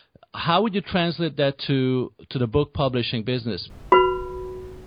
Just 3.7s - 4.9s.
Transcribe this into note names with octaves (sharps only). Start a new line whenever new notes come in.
F#4 B4 B5